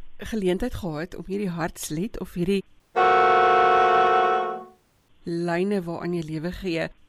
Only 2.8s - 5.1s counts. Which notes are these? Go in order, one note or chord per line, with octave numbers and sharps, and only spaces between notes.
F3 A3 A#3 F#4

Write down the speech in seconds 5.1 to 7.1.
lyne waaraan jy lewe gee,